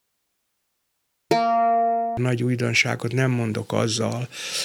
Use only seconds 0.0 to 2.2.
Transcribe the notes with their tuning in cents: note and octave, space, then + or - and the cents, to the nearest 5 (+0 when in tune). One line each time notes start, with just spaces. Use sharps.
A#3 -15 A#4 -20